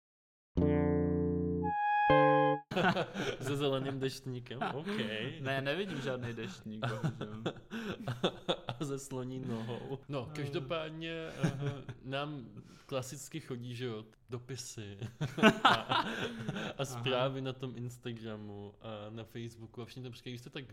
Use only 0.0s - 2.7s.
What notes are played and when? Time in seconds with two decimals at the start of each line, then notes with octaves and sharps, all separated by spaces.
0.57 F2 D3
1.65 G#5
2.10 D3 C5